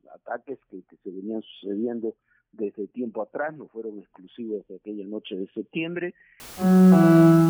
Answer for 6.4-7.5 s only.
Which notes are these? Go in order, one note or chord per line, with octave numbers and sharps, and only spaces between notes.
F#3
E3